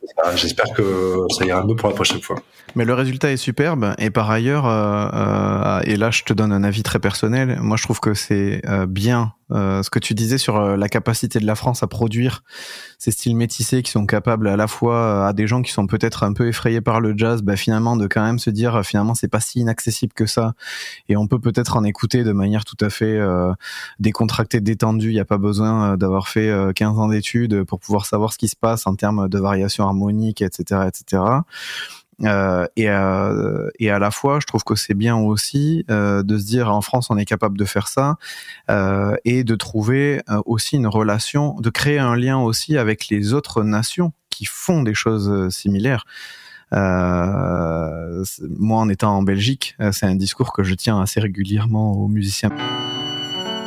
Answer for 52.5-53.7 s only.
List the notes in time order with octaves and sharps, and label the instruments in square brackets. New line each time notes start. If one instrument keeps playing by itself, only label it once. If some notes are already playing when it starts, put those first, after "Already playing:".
Already playing: [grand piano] A2 D3
[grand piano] B2 [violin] F#6
[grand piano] D3
F#3
A3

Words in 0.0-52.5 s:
J'espère que ça ira mieux pour la prochaine fois. Mais le résultat est superbe et par ailleurs, euh, euh, et là je te donne un avis très personnel, moi je trouve que c'est euh, bien ce que tu disais sur la capacité de la France à produire ces styles métissés qui sont capables à la fois à des gens qui sont peut-être un peu effrayés par le jazz, bah, finalement de quand même se dire finalement c'est pas si inaccessible que ça et on peut peut-être en écouter de manière tout à fait décontractée, détendue. Il n'y a pas besoin d'avoir fait 15 ans d'études pour pouvoir savoir ce qui se passe en termes de variation harmonique, etc., etc. Euh, et, euh, et à la fois, je trouve que c'est bien aussi euh, de se dire en France, on est capable de faire ça et de trouver aussi une relation, de créer un lien aussi avec les autres nations qui font des choses similaires. moi, en étant en Belgique, c'est un discours que je tiens assez régulièrement aux musiciens